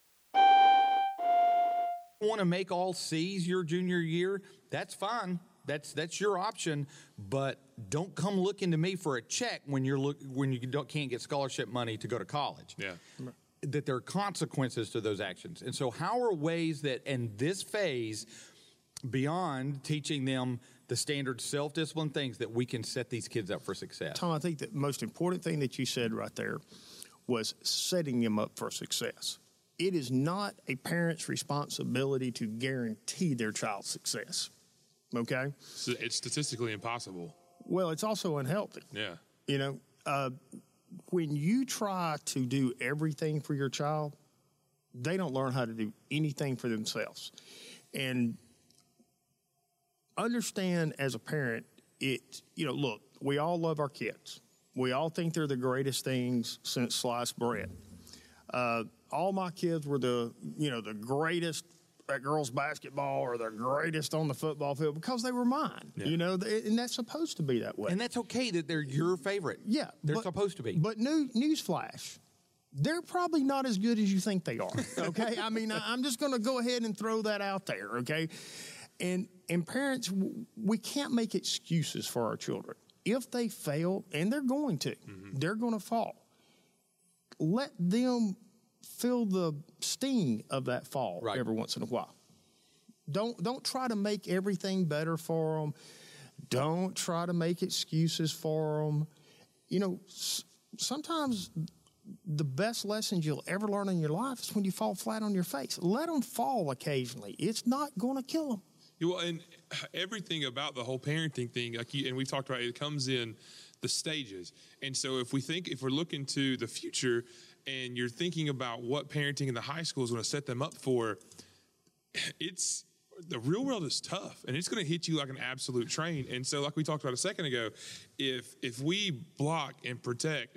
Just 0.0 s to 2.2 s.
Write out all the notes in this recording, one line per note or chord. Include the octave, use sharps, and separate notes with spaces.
G5
F5